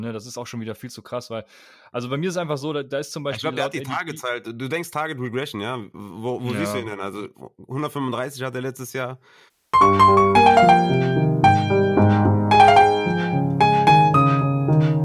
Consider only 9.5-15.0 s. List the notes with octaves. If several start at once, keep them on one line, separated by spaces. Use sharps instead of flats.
C6
G2 C#6
C6
G3
C#6
A#3 G#5
G5
F5
F3
G5
C3
D#3
G#2 G5
G3
G#2
G#2
G#4 G#5
G5
F5
G#4 G5
F3
C#3
G#3 G#5
D#3 G#5
C#3 D#6
C#3
D#3